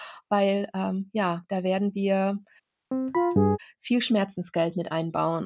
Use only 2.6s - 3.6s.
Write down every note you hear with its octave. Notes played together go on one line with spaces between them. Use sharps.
C4
F4 B5
G2 G#4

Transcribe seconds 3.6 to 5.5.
viel Schmerzensgeld mit einbauen.